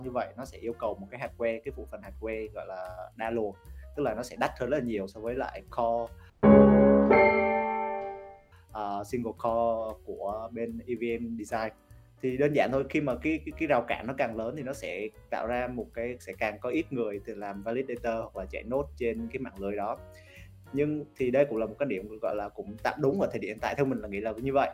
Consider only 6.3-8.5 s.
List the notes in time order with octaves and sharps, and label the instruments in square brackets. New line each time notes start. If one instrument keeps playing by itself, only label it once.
[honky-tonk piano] C#2 G#3 G4 B4 C#5
A3 G4 A4 D5 G5 C7